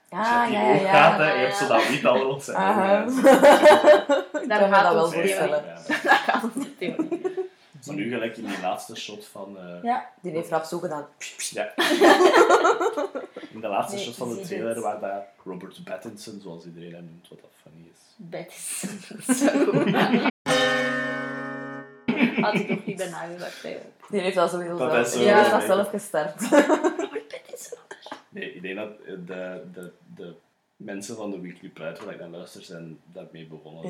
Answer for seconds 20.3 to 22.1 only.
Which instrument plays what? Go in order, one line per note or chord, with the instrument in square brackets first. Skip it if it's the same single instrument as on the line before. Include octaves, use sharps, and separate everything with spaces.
[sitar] C#3 B3 D#5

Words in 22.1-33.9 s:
Had ik nog niet bij nagedacht eigenlijk. Die heeft dat zelf. zo- Die heeft dat Ja. zelf gestart. Nee, ik denk dat eh, de, de, de mensen van de Weekly Pride, waar ik naar luister, zijn daarmee begonnen.